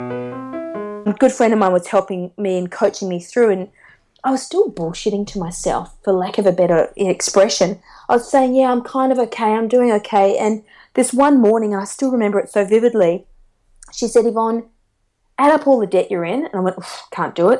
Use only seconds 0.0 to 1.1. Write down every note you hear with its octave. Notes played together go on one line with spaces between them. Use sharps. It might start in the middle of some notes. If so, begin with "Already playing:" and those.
Already playing: B2
B4
C4
E4
G#3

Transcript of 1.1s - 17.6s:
Um, good friend of mine was helping me and coaching me through, and I was still bullshitting to myself, for lack of a better expression. I was saying, "Yeah, I'm kind of okay. I'm doing okay." And this one morning, I still remember it so vividly. She said, "Yvonne, add up all the debt you're in," and I went, "Can't do it.